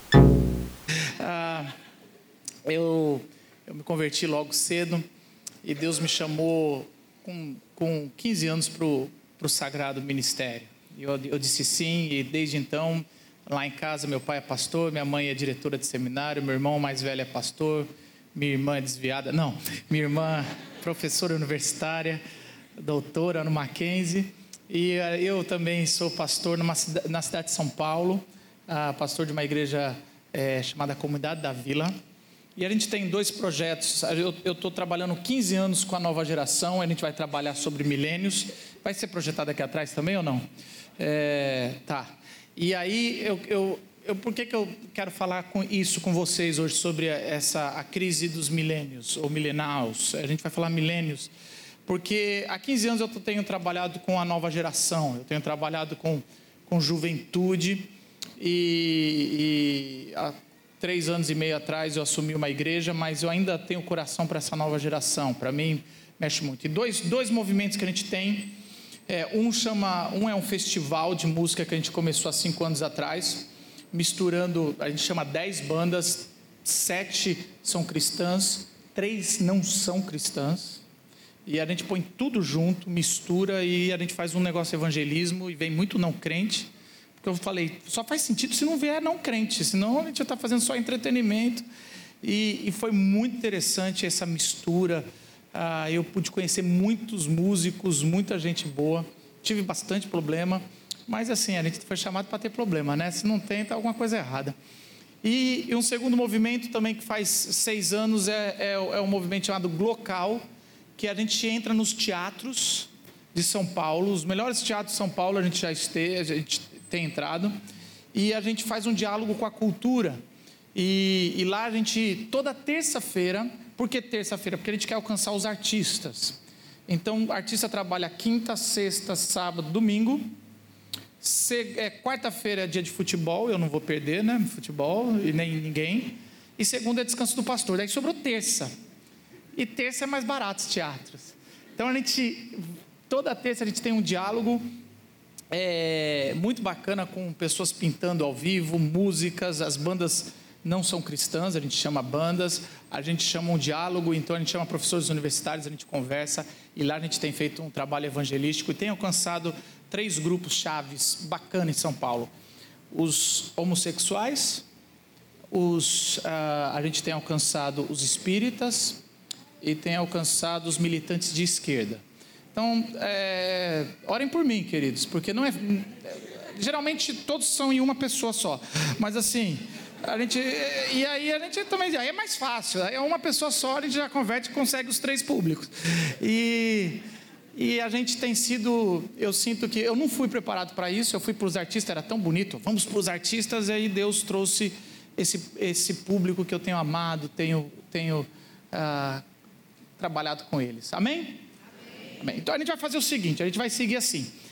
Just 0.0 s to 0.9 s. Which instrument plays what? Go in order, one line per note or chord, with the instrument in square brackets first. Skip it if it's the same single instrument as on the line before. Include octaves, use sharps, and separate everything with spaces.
[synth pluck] B1 C#3 A6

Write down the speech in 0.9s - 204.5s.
Ah, eu, eu me converti logo cedo e Deus me chamou com, com 15 anos para o sagrado ministério. Eu, eu disse sim e desde então Lá em casa, meu pai é pastor, minha mãe é diretora de seminário, meu irmão mais velho é pastor, minha irmã é desviada. Não, minha irmã professora universitária, doutora no Mackenzie. E eh, eu também sou pastor numa, na cidade de São Paulo, uh, pastor de uma igreja é, chamada Comunidade da Vila. E a gente tem dois projetos. Eu estou trabalhando 15 anos com a nova geração, a gente vai trabalhar sobre milênios. Vai ser projetado aqui atrás também ou não? É, tá. E aí, eu, eu, eu, por que, que eu quero falar com isso com vocês hoje sobre essa a crise dos milênios ou milenaus? A gente vai falar milênios, porque há 15 anos eu tenho trabalhado com a nova geração, eu tenho trabalhado com, com juventude e, e há três anos e meio atrás eu assumi uma igreja, mas eu ainda tenho coração para essa nova geração. Para mim, mexe muito. E dois, dois movimentos que a gente tem é, um chama, um é um festival de música que a gente começou há cinco anos atrás, misturando, a gente chama dez bandas, sete são cristãs, três não são cristãs. E a gente põe tudo junto, mistura e a gente faz um negócio evangelismo e vem muito não crente. Porque eu falei, só faz sentido se não vier não crente, senão a gente está fazendo só entretenimento. E, e foi muito interessante essa mistura ah, eu pude conhecer muitos músicos, muita gente boa. Tive bastante problema, mas assim, a gente foi chamado para ter problema, né? Se não tem, tá alguma coisa errada. E, e um segundo movimento também que faz seis anos é, é, é um movimento chamado Glocal, que a gente entra nos teatros de São Paulo, os melhores teatros de São Paulo a gente já este, a gente tem entrado, e a gente faz um diálogo com a cultura. E, e lá a gente, toda terça-feira, por que terça-feira? Porque a gente quer alcançar os artistas. Então, o artista trabalha quinta, sexta, sábado, domingo. É, Quarta-feira é dia de futebol, eu não vou perder, né? Futebol e nem ninguém. E segunda é descanso do pastor. Daí sobrou terça. E terça é mais barato os teatros. Então a gente, toda terça a gente tem um diálogo é, muito bacana com pessoas pintando ao vivo, músicas, as bandas não são cristãs, a gente chama bandas, a gente chama um diálogo, então a gente chama professores universitários, a gente conversa, e lá a gente tem feito um trabalho evangelístico e tem alcançado três grupos chaves bacanas em São Paulo. Os homossexuais, os, uh, a gente tem alcançado os espíritas e tem alcançado os militantes de esquerda. Então, é, orem por mim, queridos, porque não é. Geralmente todos são em uma pessoa só, mas assim, a gente, e aí a gente também, aí é mais fácil. Aí é uma pessoa só, a gente já converte e consegue os três públicos. E, e a gente tem sido, eu sinto que eu não fui preparado para isso, eu fui para os artistas, era tão bonito, vamos para os artistas, e aí Deus trouxe esse, esse público que eu tenho amado, tenho, tenho ah, trabalhado com eles. Amém? Amém? Amém? Então a gente vai fazer o seguinte: a gente vai seguir assim.